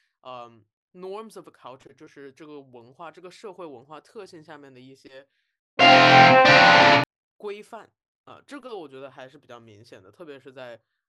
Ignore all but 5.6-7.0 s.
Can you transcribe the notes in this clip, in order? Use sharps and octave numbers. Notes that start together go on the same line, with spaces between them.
C3 C4 F5
C#3 D4